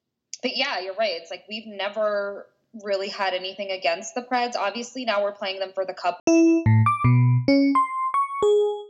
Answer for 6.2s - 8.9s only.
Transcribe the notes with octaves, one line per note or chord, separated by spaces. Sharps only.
E4
A2
D6
B2
C#4
C6
C#6
G#4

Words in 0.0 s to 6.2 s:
but yeah, you're right. It's like we've never really had anything against the Preds. Obviously, now we're playing them for the cup.